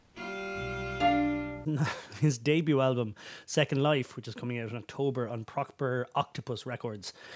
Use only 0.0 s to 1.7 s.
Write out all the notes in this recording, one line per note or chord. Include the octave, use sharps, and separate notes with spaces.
G3 F4
B1
D4 F5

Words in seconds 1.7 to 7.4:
his debut album, Second Life, which is coming out in October on Proper Octopus Records.